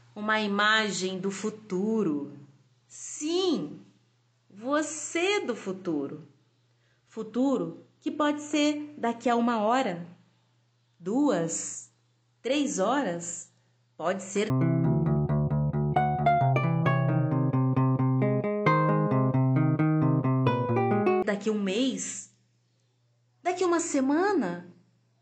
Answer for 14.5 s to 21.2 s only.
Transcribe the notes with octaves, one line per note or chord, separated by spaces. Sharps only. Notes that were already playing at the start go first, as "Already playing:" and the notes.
Already playing: C3
E3
D2
D2
D2
D2
D2
D2 F#5
D2
F5
C3
D5
E3
C3 C#5
D#3
C3
C3
C3
C3
G#3
G#3
D#3 C5
G#3
C3
C3
D#3
D#3
C3
C3
A#2 B4
A#2
G4
G#3
F#4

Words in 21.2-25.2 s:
daqui a um mês Daqui uma semana?